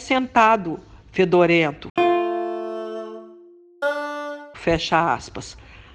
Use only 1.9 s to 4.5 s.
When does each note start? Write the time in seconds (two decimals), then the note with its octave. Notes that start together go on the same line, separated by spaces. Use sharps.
1.98 A3 F4
3.82 D4